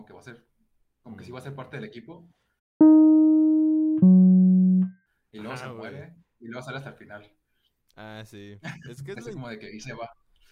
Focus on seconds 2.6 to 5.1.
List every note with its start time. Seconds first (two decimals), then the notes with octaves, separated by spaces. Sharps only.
2.81 D#4
4.02 F#3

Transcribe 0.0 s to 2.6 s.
que va a ser, como que sí Mm. va a ser parte del equipo,